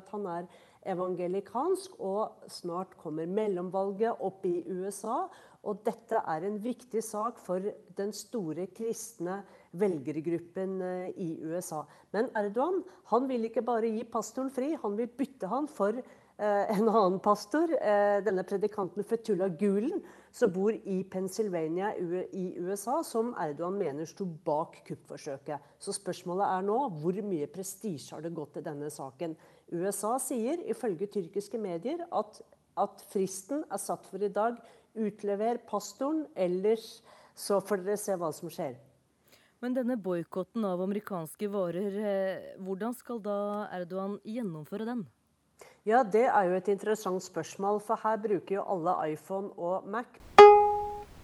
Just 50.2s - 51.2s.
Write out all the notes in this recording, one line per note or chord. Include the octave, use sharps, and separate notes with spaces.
G#4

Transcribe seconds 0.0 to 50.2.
at han er evangelikansk, og snart kommer mellomvalget opp i USA. Og dette er en viktig sak for den store kristne velgergruppen eh, i USA. Men Erdogan han vil ikke bare gi pastoren fri, han vil bytte han for Eh, en annen pastor, eh, denne predikanten Fetullah Gulen, som bor i Pennsylvania i USA, som Erdogan mener sto bak kuppforsøket. Så spørsmålet er nå hvor mye prestisje har det gått i denne saken. USA sier ifølge tyrkiske medier at, at fristen er satt for i dag. Utlever pastoren, ellers så får dere se hva som skjer. Men denne boikotten av amerikanske varer, eh, hvordan skal da Erdogan gjennomføre den? Ja, Det er jo et interessant spørsmål. For her bruker jo alle iPhone og Mac.